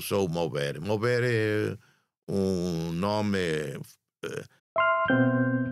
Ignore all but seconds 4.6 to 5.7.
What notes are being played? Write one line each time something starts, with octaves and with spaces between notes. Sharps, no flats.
E5 C6 F6
B2 B3 C4 G6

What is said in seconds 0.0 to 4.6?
sou Maubert. Maubert é um nome, é,